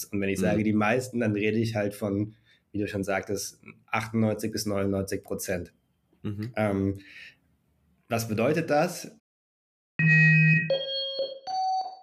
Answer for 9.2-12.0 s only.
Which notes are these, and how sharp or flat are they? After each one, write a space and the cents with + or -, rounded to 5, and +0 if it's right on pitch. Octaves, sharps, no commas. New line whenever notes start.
D#3 +25
C#5 -40
F#5 +35